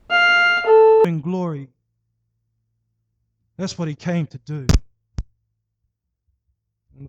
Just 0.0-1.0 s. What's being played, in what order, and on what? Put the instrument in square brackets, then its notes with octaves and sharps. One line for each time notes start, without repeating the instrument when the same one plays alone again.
[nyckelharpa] F5
A4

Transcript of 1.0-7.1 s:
in glory. That's what He came to do. And